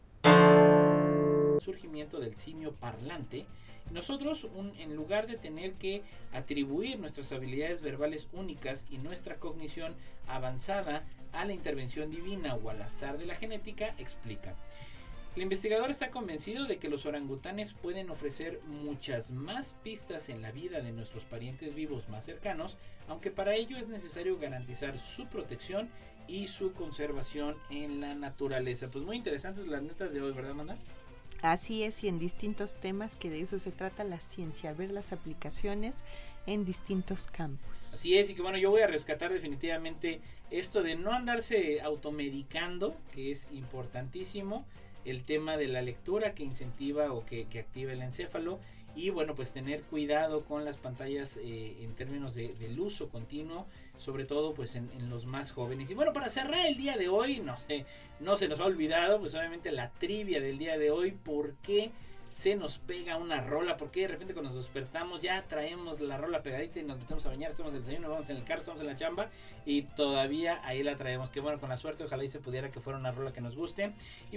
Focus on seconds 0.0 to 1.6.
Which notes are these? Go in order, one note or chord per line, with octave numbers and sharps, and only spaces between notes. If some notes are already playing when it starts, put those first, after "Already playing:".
D3 F3 A3 D#4 C5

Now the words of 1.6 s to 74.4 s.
surgimiento del simio parlante. Nosotros, en lugar de tener que atribuir nuestras habilidades verbales únicas y nuestra cognición avanzada a la intervención divina o al azar de la genética, explica. El investigador está convencido de que los orangutanes pueden ofrecer muchas más pistas en la vida de nuestros parientes vivos más cercanos, aunque para ello es necesario garantizar su protección y su conservación en la naturaleza. Pues muy interesantes las netas de hoy, ¿verdad, Amanda? Así es, y en distintos temas, que de eso se trata la ciencia, ver las aplicaciones en distintos campos. Así es, y que bueno, yo voy a rescatar definitivamente esto de no andarse automedicando, que es importantísimo, el tema de la lectura que incentiva o que, que activa el encéfalo, y bueno, pues tener cuidado con las pantallas eh, en términos de, del uso continuo, sobre todo pues en, en, los más jóvenes. Y bueno, para cerrar el día de hoy, no sé, no se nos ha olvidado, pues obviamente la trivia del día de hoy, ¿por qué? Se nos pega una rola, porque de repente cuando nos despertamos ya traemos la rola pegadita y nos metemos a bañar, estamos en el desayuno, vamos en el carro, estamos en la chamba y todavía ahí la traemos. Que bueno, con la suerte, ojalá y se pudiera que fuera una rola que nos guste. Y